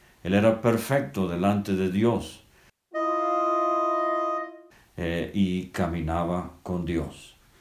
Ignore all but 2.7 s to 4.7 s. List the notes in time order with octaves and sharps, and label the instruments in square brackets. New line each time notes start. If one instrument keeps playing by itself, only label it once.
[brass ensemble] E4 F4 [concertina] D#5